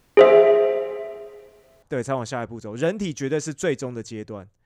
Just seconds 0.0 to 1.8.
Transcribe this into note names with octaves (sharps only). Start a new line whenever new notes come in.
G#4 C5 E5